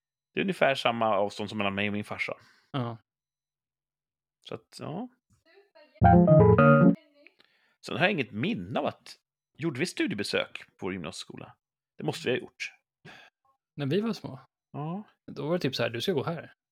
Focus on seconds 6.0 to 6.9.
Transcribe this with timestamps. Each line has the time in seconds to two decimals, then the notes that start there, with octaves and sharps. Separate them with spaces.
6.02 E2 A2 F3 F5 G5
6.13 F3 G#3
6.27 D3 E3 D#5
6.39 F2 A2 F3 G#4 A4 B5
6.58 D3 A#3 C#5 D#6 F6
6.81 F3 G3 A3 C#4